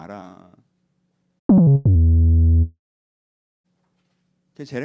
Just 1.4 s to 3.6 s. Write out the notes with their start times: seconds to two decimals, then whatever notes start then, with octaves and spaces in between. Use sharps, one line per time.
1.49 F#3
1.58 E3
1.67 C#3
1.85 F#2
1.95 E2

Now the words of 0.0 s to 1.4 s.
알아.